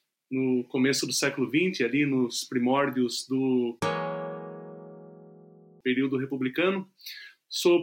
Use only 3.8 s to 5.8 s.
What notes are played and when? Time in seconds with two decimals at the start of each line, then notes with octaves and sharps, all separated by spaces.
3.82 E3 F#3 G#3 A#3 C#5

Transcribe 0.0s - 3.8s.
no começo do século XX, ali nos primórdios do